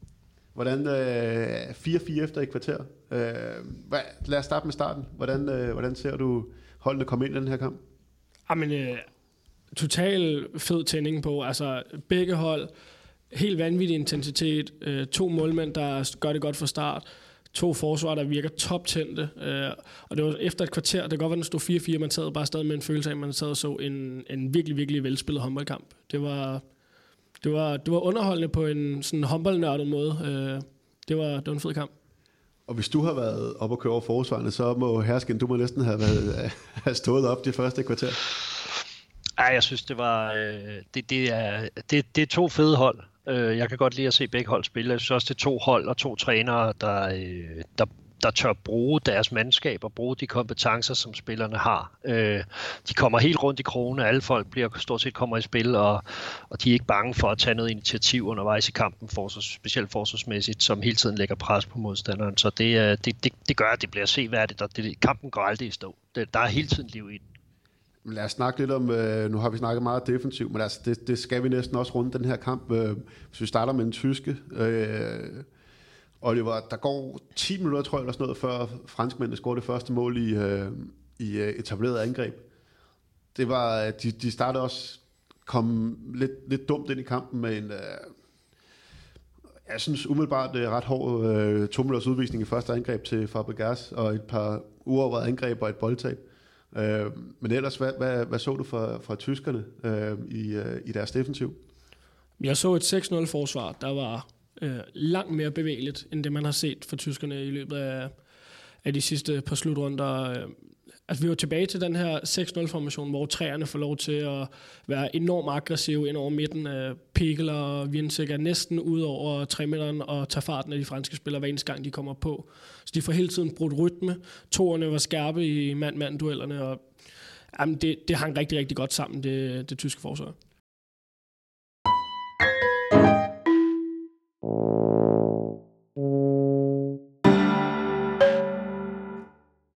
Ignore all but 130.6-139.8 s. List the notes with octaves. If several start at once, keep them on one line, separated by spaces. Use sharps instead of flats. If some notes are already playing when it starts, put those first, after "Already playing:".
B5
C5 G#6 A#6 C7
B4
F#2 A2 E3 G#3 D#5
D#5 G5
E4
A1
C#3
D2 G3
C#5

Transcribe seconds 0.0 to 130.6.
hvordan øh, 4-4 efter et kvarter. Øh, hvad, lad os starte med starten. Hvordan, øh, hvordan ser du holdene komme ind i den her kamp? Jamen, øh, total fed tænding på. Altså begge hold, helt vanvittig intensitet. Øh, to målmænd, der gør det godt fra start. To forsvar, der virker toptændte. Øh, og det var efter et kvarter, det kan godt være, den stod 4-4, man sad bare stadig med en følelse af, at man sad og så en, en virkelig, virkelig velspillet håndboldkamp. Det var, det var, det var underholdende på en sådan håndboldnørdet måde. Øh, det, var, det var en fed kamp. Og hvis du har været op og køre over forsvarene, så må Hersken, du må næsten have, været, have stået op de første kvarter. Ej, jeg synes, det var øh, det, det, er, det, det er to fede hold. Øh, jeg kan godt lide at se begge hold spille. Jeg synes også, det er to hold og to trænere, der, øh, der, der tør bruge deres mandskab og bruge de kompetencer, som spillerne har. Øh, de kommer helt rundt i krone, alle folk bliver stort set kommer i spil, og, og de er ikke bange for at tage noget initiativ undervejs i kampen, forsvars, specielt forsvarsmæssigt, som hele tiden lægger pres på modstanderen. Så det, øh, det, det, det gør, at det bliver seværdigt, og det, kampen går aldrig i stå. Det, der er hele tiden liv i den. Lad os snakke lidt om, øh, nu har vi snakket meget defensivt, men altså, det, det skal vi næsten også runde den her kamp. Øh, hvis vi starter med den tyske, øh, Oliver, der går 10 minutter, tror jeg, eller sådan noget, før franskmændene scorede det første mål i, øh, i øh, etableret angreb. Det var, øh, de, de startede også, kom lidt, lidt dumt ind i kampen med en, øh, jeg synes umiddelbart, det er ret hård øh, to minutters udvisning i første angreb til Fabregas, og et par uovervejede angreb og et boldtab. Øh, men ellers, hvad, hvad, hvad så du fra, fra tyskerne øh, i, øh, i deres defensiv? Jeg så et 6-0 forsvar, der var øh, langt mere bevægeligt, end det man har set fra tyskerne i løbet af, af de sidste par slutrunder. Øh, Altså, vi var tilbage til den her 6-0-formation, hvor træerne får lov til at være enormt aggressive ind over midten. Pikkel og Vinsik er næsten ud over 3 meteren og tager farten af de franske spillere hver eneste gang, de kommer på. Så de får hele tiden brudt rytme. Toerne var skarpe i mand-mand-duellerne, og jamen, det, det hang rigtig, rigtig godt sammen, det, det tyske forsvar.